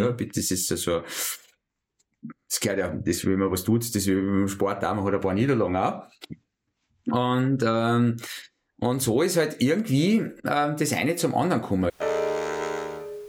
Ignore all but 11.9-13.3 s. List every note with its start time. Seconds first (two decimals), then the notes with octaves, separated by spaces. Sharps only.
12.00 D#2 G#4 A4 D5 D#5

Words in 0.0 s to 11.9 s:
ja, das ist so, das gehört ja, das, wenn man was tut, das wie im Sport auch, man hat ein paar Niederlagen auch. Und ähm, und so ist halt irgendwie äh, das eine zum anderen gekommen.